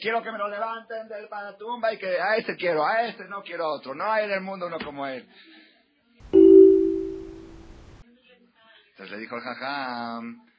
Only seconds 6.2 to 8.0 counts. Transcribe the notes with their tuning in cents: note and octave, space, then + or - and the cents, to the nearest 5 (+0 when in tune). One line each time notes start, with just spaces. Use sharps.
E4 +0 G4 -35